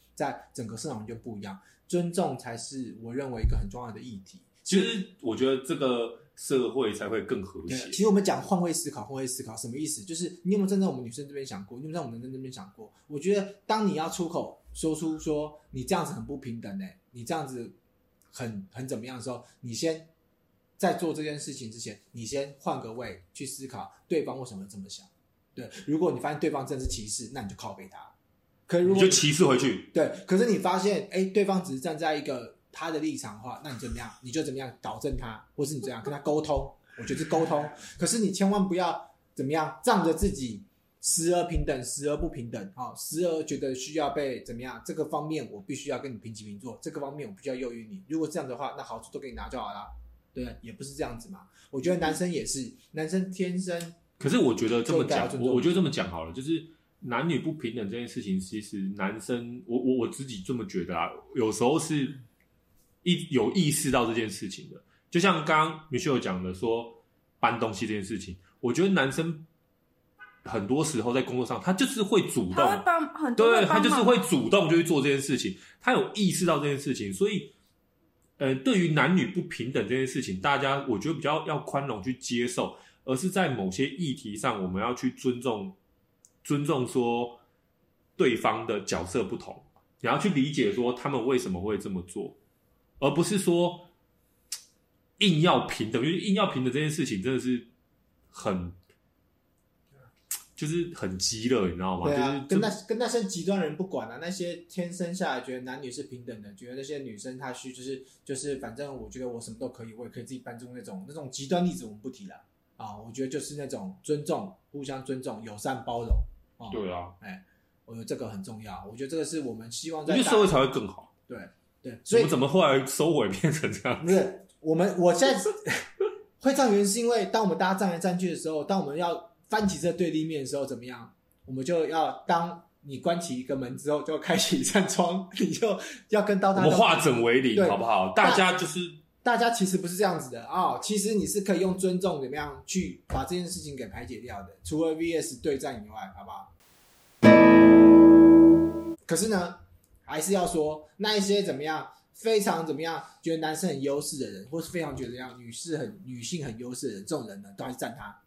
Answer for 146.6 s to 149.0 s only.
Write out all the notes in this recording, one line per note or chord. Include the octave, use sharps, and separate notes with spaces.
E2 A3 E4 D5 D#5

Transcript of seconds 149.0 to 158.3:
可是呢，还是要说那一些怎么样，非常怎么样，觉得男生很优势的人，或是非常觉得怎样女士很女性很优势的人，这种人呢，都还是赞他